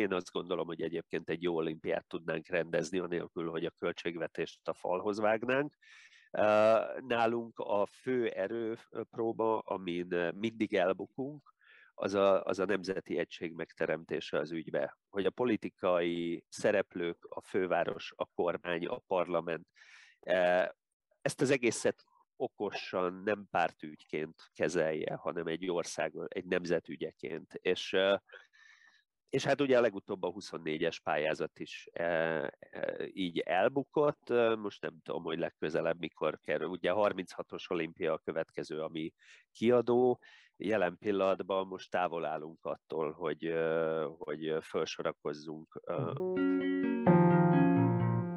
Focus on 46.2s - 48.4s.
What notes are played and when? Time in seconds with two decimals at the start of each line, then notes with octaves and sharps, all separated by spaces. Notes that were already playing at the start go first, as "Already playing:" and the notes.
Already playing: F#3
46.37 C#4
46.61 C#4
46.83 A#3
47.06 D#3 F3
47.30 D#3
47.53 C#4
47.76 A#2
48.00 A#2